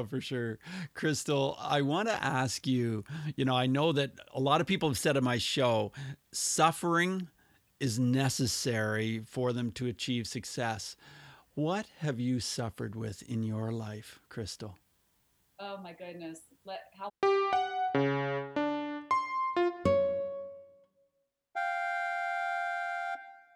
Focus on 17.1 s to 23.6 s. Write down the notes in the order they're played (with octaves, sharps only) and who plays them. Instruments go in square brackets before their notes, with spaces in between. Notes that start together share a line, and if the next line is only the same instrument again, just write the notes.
[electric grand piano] G4
F#5
C#3
D4
C6
F4
[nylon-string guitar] C#5
[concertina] F5 G5